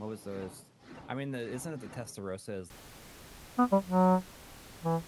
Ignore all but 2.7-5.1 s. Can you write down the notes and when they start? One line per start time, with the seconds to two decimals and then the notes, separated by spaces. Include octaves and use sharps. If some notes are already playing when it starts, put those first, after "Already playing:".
3.59 B3
3.72 G3
3.86 F#3
4.84 E3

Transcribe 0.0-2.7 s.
what was those? I mean, the, isn't it the Testarossa is